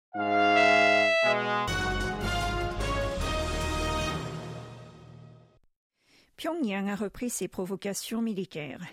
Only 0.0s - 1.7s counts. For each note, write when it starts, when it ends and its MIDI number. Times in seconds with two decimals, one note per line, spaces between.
0.15 1.06 44
0.15 1.06 77
0.55 1.32 76
1.23 1.65 47
1.23 1.65 56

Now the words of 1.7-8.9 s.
Pyongyang a repris ses provocations militaires.